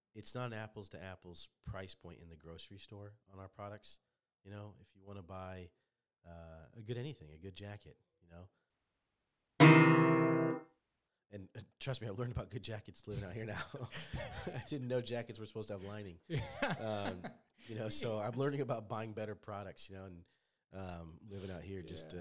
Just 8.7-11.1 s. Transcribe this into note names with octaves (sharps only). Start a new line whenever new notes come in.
C3 D#3 E3